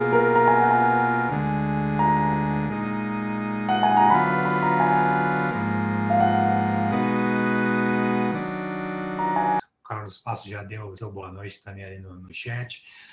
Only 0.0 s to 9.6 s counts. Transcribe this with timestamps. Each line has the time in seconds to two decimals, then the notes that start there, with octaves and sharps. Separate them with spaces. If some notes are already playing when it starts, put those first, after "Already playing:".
Already playing: B2 A#3 F4 G#4
0.12 A#4
0.36 A#5
0.48 G#5
0.60 F#5
0.71 G#5
1.29 D2 D3 G#3
1.99 A#5
2.70 A#2 G#3 D#4
3.69 F#5
3.83 G#5
3.97 A#5
4.10 D3 F#3 B3 F4 B5
4.27 B5
4.45 B5
4.62 A#5
4.80 G#5
5.51 G#2 F3 A#3
6.10 F5
6.20 F#5
6.91 B2 G#3 B3 D#4 F#4
8.31 D#3 F#3 D4
9.19 A#5
9.36 G#5